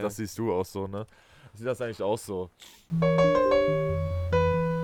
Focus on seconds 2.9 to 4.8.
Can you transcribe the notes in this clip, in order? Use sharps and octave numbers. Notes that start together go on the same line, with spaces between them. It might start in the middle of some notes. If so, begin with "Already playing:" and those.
Already playing: E3
A#4 C#5
C#5
D4
C5
G4
C#5
D#3
F2
F2
E3 B4
E3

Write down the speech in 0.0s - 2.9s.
das siehst du auch so, ne? Sieht das eigentlich auch so?